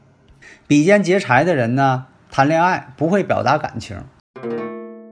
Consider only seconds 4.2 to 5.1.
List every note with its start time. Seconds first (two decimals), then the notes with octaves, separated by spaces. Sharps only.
4.36 C3
4.43 A#2
4.50 D#3
4.58 A3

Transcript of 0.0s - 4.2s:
比肩劫财的人呢，谈恋爱不会表达感情，